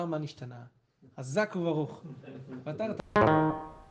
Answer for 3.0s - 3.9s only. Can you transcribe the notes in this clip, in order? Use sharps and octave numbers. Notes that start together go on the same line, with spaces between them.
G#3
A2
D#3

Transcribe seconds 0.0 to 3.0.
מה נשתנה. חזק וברוך. פטרת